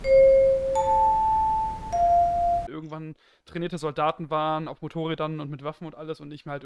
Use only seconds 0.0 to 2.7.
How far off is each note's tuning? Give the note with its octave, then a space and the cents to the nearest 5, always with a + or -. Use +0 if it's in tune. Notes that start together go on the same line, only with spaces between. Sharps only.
C5 +45
A5 -5
F5 -10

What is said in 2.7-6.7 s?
irgendwann trainierte Soldaten waren, auf Motorrädern und mit Waffen und alles und nicht mehr halt